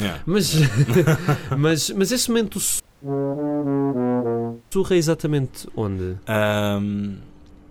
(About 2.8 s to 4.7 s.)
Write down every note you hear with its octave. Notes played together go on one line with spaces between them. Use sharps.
C#3
D3
C#3
B2
A#2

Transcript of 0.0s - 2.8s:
Yeah. Mas, mas, mas esse momento